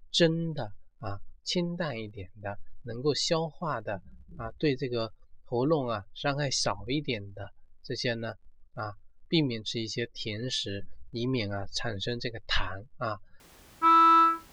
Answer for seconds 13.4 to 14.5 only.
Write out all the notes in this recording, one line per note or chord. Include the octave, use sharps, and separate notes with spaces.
E4